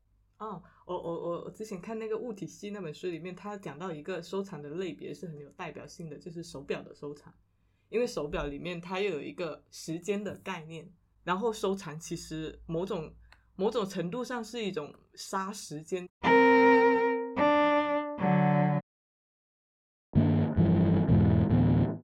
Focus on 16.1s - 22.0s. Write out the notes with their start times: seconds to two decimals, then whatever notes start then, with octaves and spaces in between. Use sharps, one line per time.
16.24 C4 A#4
17.37 D4
18.19 D3 F#3
20.15 G2 D#3 A#3 D4
20.56 F1 G2 E3 F3
21.08 E2 G#2 B2 E3
21.50 D2 A2 E3 B3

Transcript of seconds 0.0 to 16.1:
哦，我我我我之前看那个物体系那本书里面，他讲到一个收藏的类别是很有代表性的，就是手表的收藏。因为手表里面它又有一个时间的概念，然后收藏其实某种某种程度上是一种杀时间。